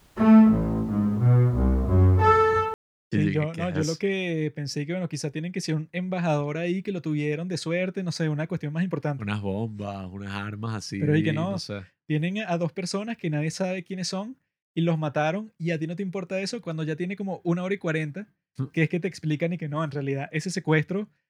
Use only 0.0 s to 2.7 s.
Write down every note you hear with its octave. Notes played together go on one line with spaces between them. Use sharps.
A3
A1
G#2
B2
C2
F#2
A4